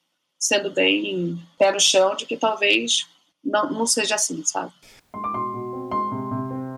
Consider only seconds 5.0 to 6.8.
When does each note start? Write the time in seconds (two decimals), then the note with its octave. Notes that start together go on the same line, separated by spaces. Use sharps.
5.14 G#3 C6
5.24 D6
5.34 B2 C6
5.54 B2
5.73 C4
5.91 G#3 C6
6.12 C3
6.31 C3
6.51 C4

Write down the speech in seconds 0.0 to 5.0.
sendo bem pé no chão, de que talvez não, não seja assim, sabe?